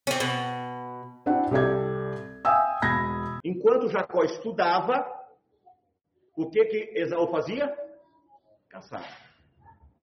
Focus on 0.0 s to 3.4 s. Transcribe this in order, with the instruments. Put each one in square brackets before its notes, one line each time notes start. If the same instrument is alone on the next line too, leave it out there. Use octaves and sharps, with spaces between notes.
[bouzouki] C4 C#4
B2
[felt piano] C4 D4 E4 F#4 F#5
C2 G4 A4 D5 G#6
E5 F5 G5 G#5 D#6 E6
E1 B5 G#6 A#6